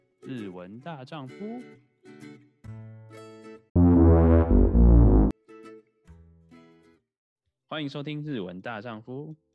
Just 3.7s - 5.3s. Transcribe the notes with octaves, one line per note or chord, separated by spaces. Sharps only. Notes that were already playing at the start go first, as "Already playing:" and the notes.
F2
E2
G1
A#1
G#1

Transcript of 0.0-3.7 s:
日文大丈夫。